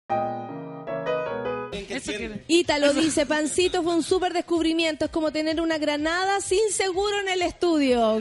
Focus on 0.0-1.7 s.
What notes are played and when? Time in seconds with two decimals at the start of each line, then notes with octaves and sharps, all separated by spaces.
0.09 A#2 G#3 B3 D#5 G5
0.49 C#3 E3 A#3
0.87 C#3 E3 A#3 C#5 E5
1.06 B4 D#5
1.26 B2 G#3 B3 A#4 C#5
1.45 G#4 B4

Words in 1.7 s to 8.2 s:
Eso. Ítalo dice, Pancito fue un súper descubrimiento, es como tener una granada sin seguro en el estudio.